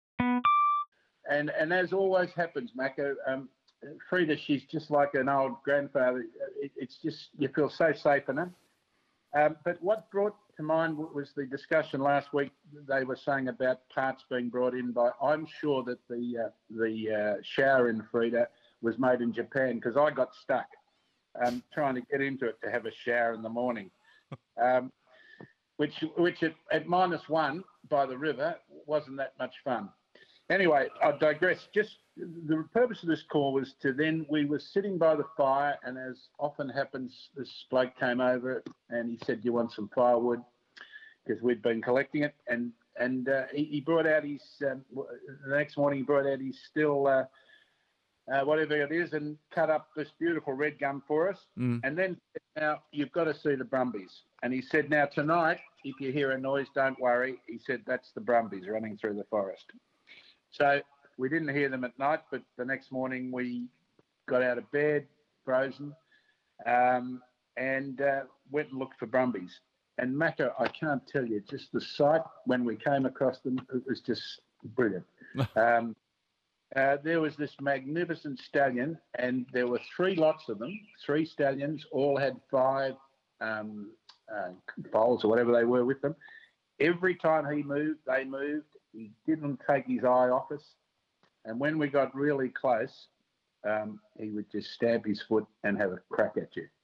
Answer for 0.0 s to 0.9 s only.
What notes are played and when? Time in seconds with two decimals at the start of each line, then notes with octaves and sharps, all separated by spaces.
0.20 B3
0.45 D6